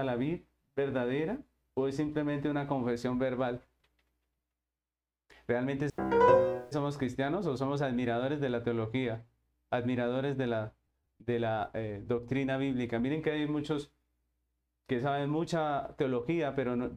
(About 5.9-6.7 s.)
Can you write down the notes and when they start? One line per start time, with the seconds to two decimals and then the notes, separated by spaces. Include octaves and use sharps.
5.98 C2
6.11 A#4
6.20 B4
6.28 B2 C5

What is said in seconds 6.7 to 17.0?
somos cristianos o somos admiradores de la teología? Admiradores de la, de la eh, doctrina bíblica. Miren que hay muchos que saben mucha teología, pero